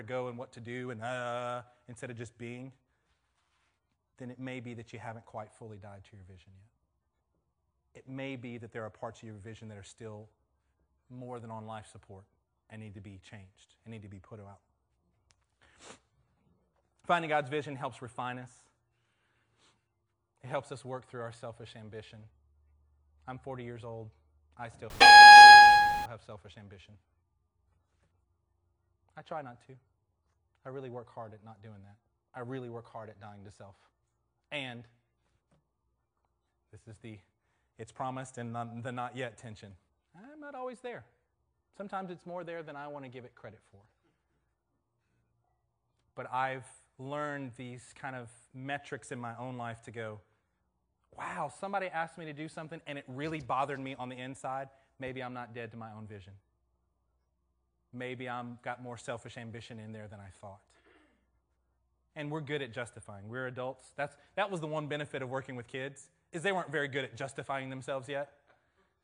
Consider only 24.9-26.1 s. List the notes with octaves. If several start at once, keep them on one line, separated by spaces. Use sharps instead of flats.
G#5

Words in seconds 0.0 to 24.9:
to go and what to do and uh, instead of just being, then it may be that you haven't quite fully died to your vision yet. It may be that there are parts of your vision that are still more than on life support and need to be changed and need to be put out. Finding God's vision helps refine us. It helps us work through our selfish ambition. I'm 40 years old. I still